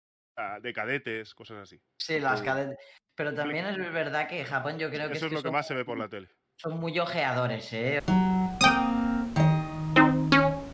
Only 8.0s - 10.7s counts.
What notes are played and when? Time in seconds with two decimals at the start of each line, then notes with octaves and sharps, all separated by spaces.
8.08 F#3
8.61 A#3 C4 G5 D#6
9.36 D#3 D#5
9.96 C4 D#4
10.32 C#4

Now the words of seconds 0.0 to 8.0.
Ah, de cadetes, cosas así. Sí, las Sí. cadenas. Pero también es verdad que Japón yo creo que, Eso es que lo que son, más se ve por la tele. son muy ojeadores, ¿eh?